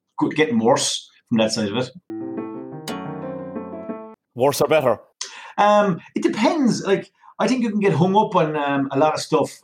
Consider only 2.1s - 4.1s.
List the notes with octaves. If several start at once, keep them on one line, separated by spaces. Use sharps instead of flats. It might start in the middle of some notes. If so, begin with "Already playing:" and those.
Already playing: A2
C3
A3
C3
D#3
F#2 A3
D#3
C4
C4
A3
E4
A3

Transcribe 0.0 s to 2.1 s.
getting worse from that side of it.